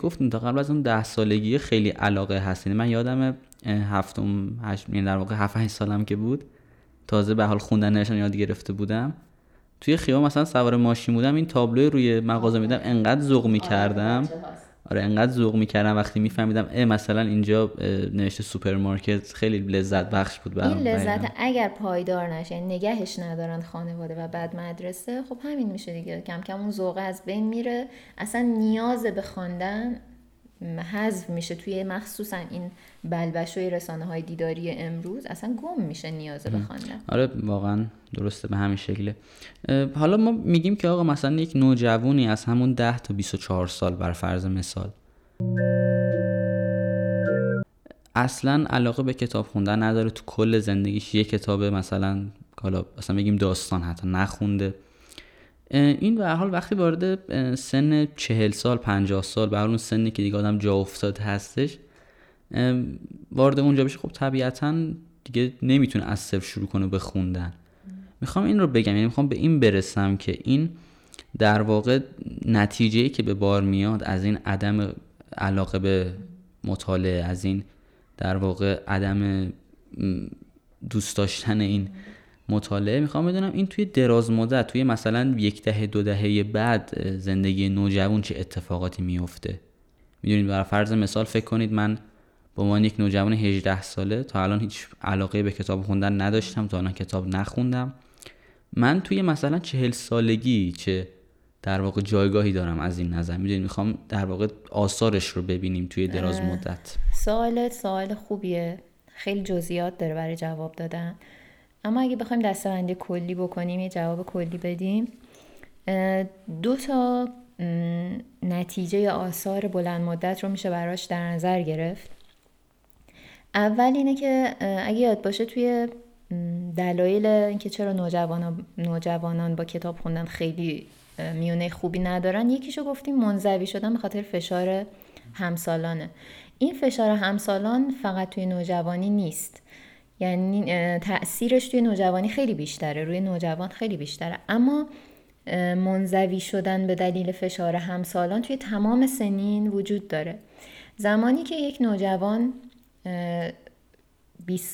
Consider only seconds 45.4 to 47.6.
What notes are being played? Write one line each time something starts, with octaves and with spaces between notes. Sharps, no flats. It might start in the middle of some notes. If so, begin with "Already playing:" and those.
Already playing: A#2 F#3
C5 D5
A2 F#3
B2 G3 A#4 C5